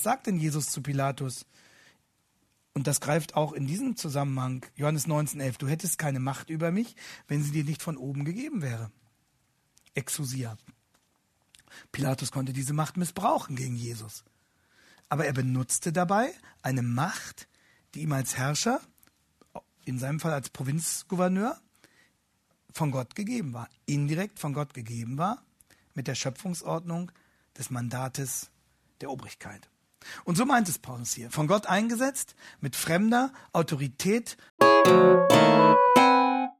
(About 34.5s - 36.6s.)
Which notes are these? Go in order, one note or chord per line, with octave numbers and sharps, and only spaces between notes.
E4 G#4 C#5
D2 F3 F#3
D#3 A3 A#3 E4
B4
C4 F#5 G#5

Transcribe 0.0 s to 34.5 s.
sagt denn Jesus zu Pilatus? Und das greift auch in diesem Zusammenhang, Johannes 19,11, du hättest keine Macht über mich, wenn sie dir nicht von oben gegeben wäre. Exousia. Pilatus konnte diese Macht missbrauchen gegen Jesus. Aber er benutzte dabei eine Macht, die ihm als Herrscher, in seinem Fall als Provinzgouverneur, von Gott gegeben war, indirekt von Gott gegeben war, mit der Schöpfungsordnung des Mandates der Obrigkeit. Und so meint es Paulus hier. Von Gott eingesetzt, mit fremder Autorität